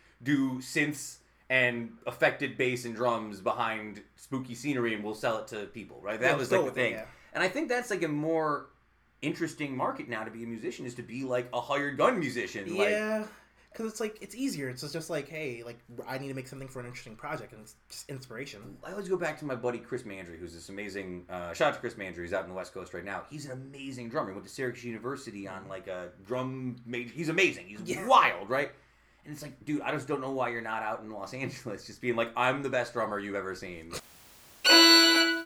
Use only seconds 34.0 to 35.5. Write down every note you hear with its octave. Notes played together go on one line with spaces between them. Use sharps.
E4 F#6